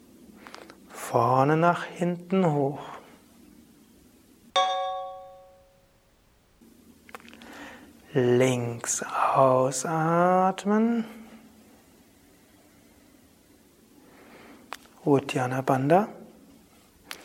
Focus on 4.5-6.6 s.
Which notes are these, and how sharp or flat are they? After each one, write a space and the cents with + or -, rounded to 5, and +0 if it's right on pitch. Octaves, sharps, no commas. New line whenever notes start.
C#5 -15 F#5 +25 C#6 +15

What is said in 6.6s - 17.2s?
Links ausatmen. Uddiyana Bandha.